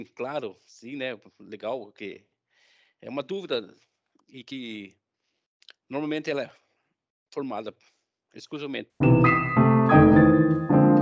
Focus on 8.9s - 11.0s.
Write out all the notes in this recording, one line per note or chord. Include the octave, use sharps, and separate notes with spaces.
B1 C3 E3 E7
D#6 B6 C7 E7
C3 A3
F1 D#3 D#5 G5 D#6 G#6
D#3 E3 C5 A6
D3 F3 G#3 A#3 C4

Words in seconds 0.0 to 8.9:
claro, sim, né? Legal, que é uma dúvida e que normalmente ela é formada exclusivamente